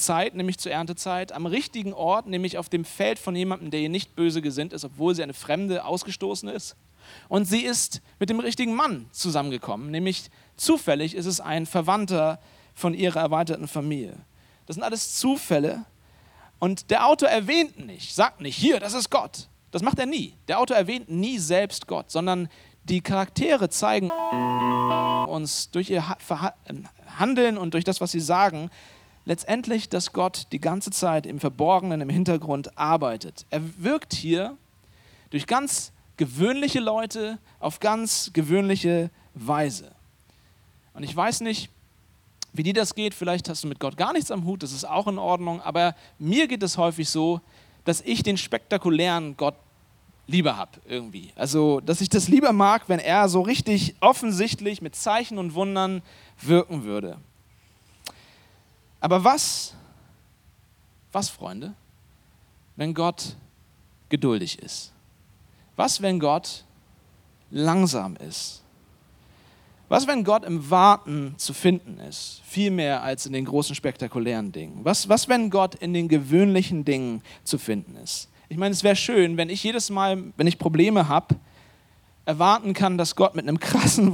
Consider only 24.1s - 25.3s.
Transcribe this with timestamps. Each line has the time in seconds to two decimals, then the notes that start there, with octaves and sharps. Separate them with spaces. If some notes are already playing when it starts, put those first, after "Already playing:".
Already playing: E4
24.18 A5
24.32 B2 B5
24.41 A5
24.50 B5
24.61 B2 C6
24.71 D6
24.80 C6
24.90 E4 A5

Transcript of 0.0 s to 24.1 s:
Zeit, nämlich zur Erntezeit, am richtigen Ort, nämlich auf dem Feld von jemandem, der ihr nicht böse gesinnt ist, obwohl sie eine Fremde ausgestoßen ist. Und sie ist mit dem richtigen Mann zusammengekommen, nämlich zufällig ist es ein Verwandter von ihrer erweiterten Familie. Das sind alles Zufälle, und der Autor erwähnt nicht, sagt nicht, hier, das ist Gott. Das macht er nie. Der Autor erwähnt nie selbst Gott, sondern die Charaktere zeigen